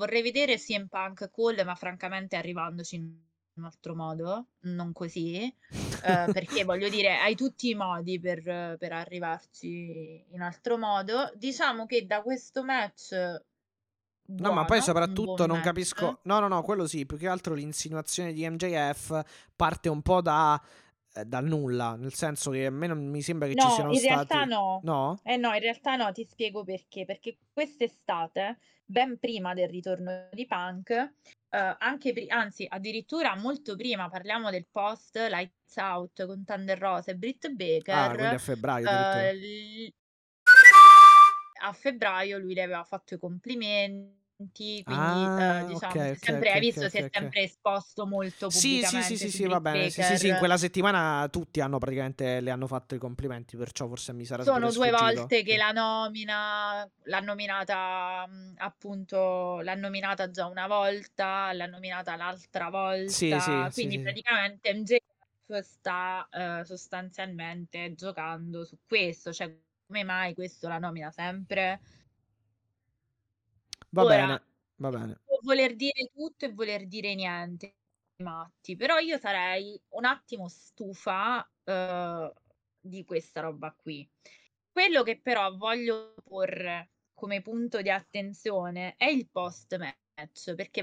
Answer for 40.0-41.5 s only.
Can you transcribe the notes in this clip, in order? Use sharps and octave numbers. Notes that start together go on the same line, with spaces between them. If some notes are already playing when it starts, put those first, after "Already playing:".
F#6
G6
B6
D6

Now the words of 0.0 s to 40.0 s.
vorrei vedere CM Punk Cole, ma francamente arrivandoci in un altro modo, non così, uh, perché voglio dire, hai tutti i modi per, per arrivarci in altro modo. Diciamo che da questo match Buono, no, ma poi soprattutto non capisco. No, no, no, quello sì. Più che altro l'insinuazione di MJF parte un po' da. Eh, dal nulla, nel senso che a me non mi sembra che no, ci siano in stati. realtà no. No? Eh no, in realtà no, ti spiego perché. Perché quest'estate, ben prima del ritorno di Punk, eh, anche pri- anzi, addirittura molto prima, parliamo del post Lights Out con Thunder Rose e Britt Baker. Ah, a febbraio. Eh,